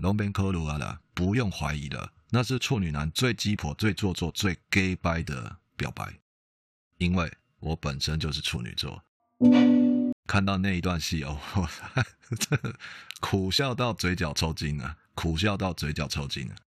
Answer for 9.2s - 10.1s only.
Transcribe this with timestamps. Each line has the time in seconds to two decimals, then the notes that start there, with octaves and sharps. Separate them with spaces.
9.40 B2 B3 D4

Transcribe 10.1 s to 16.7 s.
看到那一段戏哦，我苦笑到嘴角抽筋了，苦笑到嘴角抽筋了。